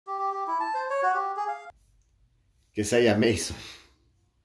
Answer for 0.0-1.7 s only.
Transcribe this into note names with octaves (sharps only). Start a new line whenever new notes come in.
G4
G4
G4
E4
A5
C5
C#5
F#4
G4
G#4
F5